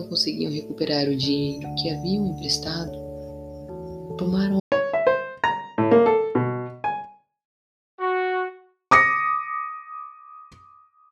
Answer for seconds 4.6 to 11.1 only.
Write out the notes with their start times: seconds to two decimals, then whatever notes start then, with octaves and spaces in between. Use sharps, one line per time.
4.72 C#5
4.93 E5
5.07 C5
5.44 A#5
5.78 A2
5.91 A#3
6.06 A4
6.35 B2
6.84 G#5
8.00 F#4
8.91 D6 D#6 A#6 C#7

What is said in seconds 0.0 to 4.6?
conseguiam recuperar o dinheiro que haviam emprestado, tomaram